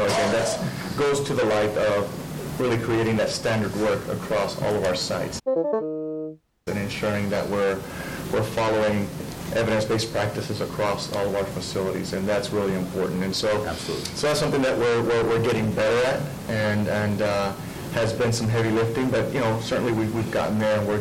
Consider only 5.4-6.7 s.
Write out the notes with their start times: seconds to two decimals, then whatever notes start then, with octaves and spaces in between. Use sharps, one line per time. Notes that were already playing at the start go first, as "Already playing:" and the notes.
5.47 C4
5.56 E3
5.64 D4
5.73 A3
5.81 D#3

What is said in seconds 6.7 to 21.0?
and ensuring that we're, we're following evidence-based practices across all of our facilities, and that's really important. And so, so that's something that we're, we're, we're getting better at, and, and uh, has been some heavy lifting, but, you know, certainly we've, we've gotten there, and we're